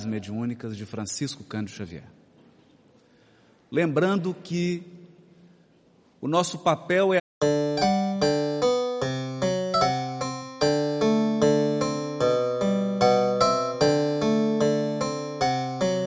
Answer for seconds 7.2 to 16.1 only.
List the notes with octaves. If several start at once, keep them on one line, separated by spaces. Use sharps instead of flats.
D3
G5
G3 F#5
D3 G5
B3
C3
F#3
E5
C3 F#5
C4
D3 G5
A3
D3
C4
B2
G3
B2 F#5
C4 E5
D3 G5
A3
D3
C4
C3 F#5
F#3